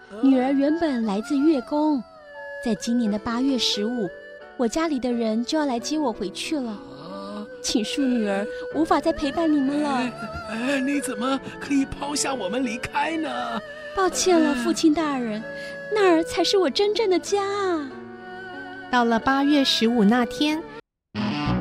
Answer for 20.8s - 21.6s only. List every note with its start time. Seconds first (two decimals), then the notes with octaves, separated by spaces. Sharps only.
21.15 G#2 B2
21.31 D3
21.46 B1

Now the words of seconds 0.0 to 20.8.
女儿原本来自月宫，在今年的八月十五，我家里的人就要来接我回去了。请恕女儿无法再陪伴你们了。哎，哎，你怎么可以抛下我们离开呢？抱歉了，父亲大人，那儿才是我真正的家啊。到了八月十五那天，